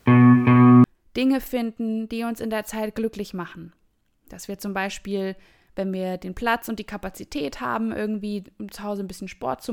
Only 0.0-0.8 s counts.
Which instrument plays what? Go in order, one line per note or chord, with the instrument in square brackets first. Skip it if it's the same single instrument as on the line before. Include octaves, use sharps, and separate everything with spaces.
[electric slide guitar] B2
B2